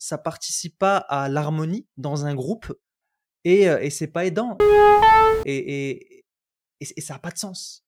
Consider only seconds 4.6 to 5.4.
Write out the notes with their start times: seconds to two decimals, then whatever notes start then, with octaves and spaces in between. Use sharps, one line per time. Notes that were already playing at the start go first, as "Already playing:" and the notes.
Already playing: G#4
5.02 A4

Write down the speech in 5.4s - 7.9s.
Et, et, et, et ça n'a pas de sens.